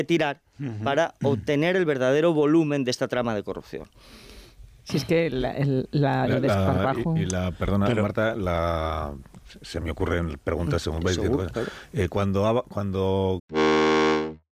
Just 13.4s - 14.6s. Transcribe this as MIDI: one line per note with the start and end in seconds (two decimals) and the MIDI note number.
13.52 14.32 39